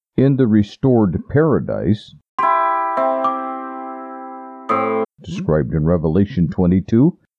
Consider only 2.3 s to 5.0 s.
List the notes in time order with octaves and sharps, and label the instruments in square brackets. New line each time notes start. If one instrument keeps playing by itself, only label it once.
[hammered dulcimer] E4 G4 [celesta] C6
[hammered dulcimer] C4 [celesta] E5
[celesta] D6
[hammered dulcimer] A2 C4 [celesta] D#6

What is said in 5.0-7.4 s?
described in Revelation 22,